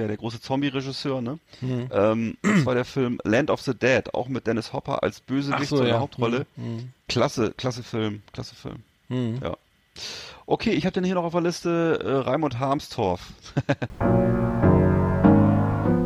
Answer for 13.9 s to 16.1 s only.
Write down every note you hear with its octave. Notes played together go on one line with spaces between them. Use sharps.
B1 A#2 F#3
F#1 F#2 D#3 F#3
G#1 G#2 D#3 A#3 C#4
F3 B3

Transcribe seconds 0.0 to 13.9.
ja der große Zombie-Regisseur, ne? Hm. Ähm, das war der Film Land of the Dead, auch mit Dennis Hopper als Bösewicht so, in der ja. Hauptrolle. Hm. Klasse, klasse Film, klasse Film. Hm. Ja. Okay, ich habe den hier noch auf der Liste äh, Raimund Harmstorff.